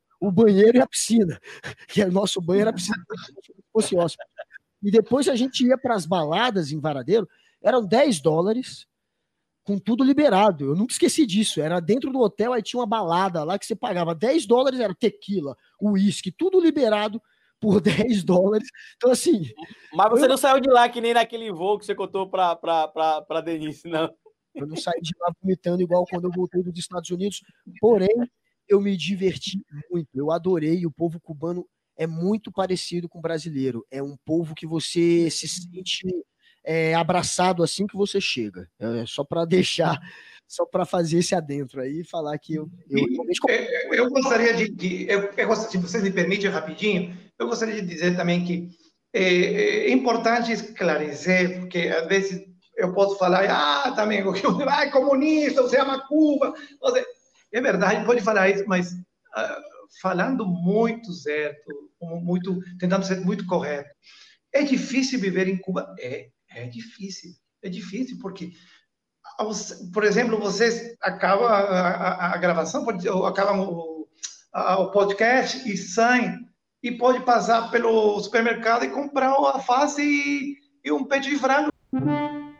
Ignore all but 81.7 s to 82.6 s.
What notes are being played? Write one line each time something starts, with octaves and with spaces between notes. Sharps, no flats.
C4
C#3
D4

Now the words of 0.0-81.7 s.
o banheiro e a piscina, que é o nosso banheiro e a piscina, fosse hóspede. E depois a gente ia para as baladas em Varadeiro, eram 10 dólares, com tudo liberado. Eu nunca esqueci disso. Era dentro do hotel, aí tinha uma balada lá que você pagava 10 dólares, era tequila, uísque, tudo liberado por 10 dólares. Então, assim. Mas você eu... não saiu de lá que nem naquele voo que você contou para Denise, não. Eu não saí de lá vomitando igual quando eu voltei dos Estados Unidos. Porém, eu me diverti muito. Eu adorei. O povo cubano é muito parecido com o brasileiro. É um povo que você se sente é, abraçado assim que você chega. É, só para deixar, só para fazer esse adentro aí e falar que eu. Eu, eu, eu gostaria de. de eu, eu, se vocês me permitem rapidinho, eu gostaria de dizer também que é, é importante esclarecer, porque às vezes eu posso falar, ah, também, ah, é comunista, você ama Cuba. Você... É verdade, pode falar isso, mas uh, falando muito certo, muito, tentando ser muito correto. É difícil viver em Cuba? É. É difícil, é difícil, porque, por exemplo, vocês acabam a, a, a gravação, acabam o, a, o podcast e saem, e pode passar pelo supermercado e comprar uma alface e, e um peito de frango,